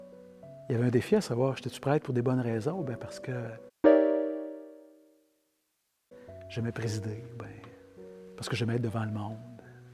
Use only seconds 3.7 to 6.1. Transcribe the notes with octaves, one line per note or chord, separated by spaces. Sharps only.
D#4 G4 A#4 C#5 D5 E5